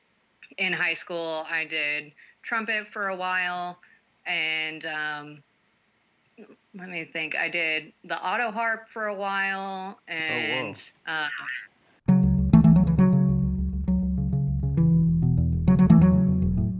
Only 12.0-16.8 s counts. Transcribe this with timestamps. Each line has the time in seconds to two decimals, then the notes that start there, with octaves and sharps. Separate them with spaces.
12.08 C#3 F#3
12.23 C#2
12.38 C#2
12.53 C#2 E3 A3
12.64 C#2 E3 A3
12.76 F#3
12.83 C#3 E3
12.97 C#3 F#3
13.13 C#3
13.28 C#2
13.43 C#2
13.58 C#2
13.73 C#2
13.88 C#2 F#3
14.02 C#2
14.18 C#3
14.33 C#3
14.47 C#2
14.63 C#3
14.77 E1 E3
14.92 E1
15.07 E1
15.22 B2
15.38 E2
15.53 E1
15.67 C#3 F#3
15.79 E1 F#3
15.90 E3 A3
15.98 E2 F#3
16.12 C#3
16.28 E2
16.42 E1
16.57 A2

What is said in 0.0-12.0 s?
in high school, I did trumpet for a while, and um, let me think. I did the auto harp for a while, and uh,